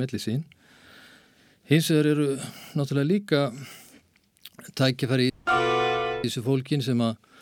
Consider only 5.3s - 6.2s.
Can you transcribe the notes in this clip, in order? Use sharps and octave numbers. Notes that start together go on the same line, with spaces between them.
B2 F4 A4 B4 F#5 D6 F6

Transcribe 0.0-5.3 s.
millir sín. Hins vegar eru náttúrulega líka tækifæri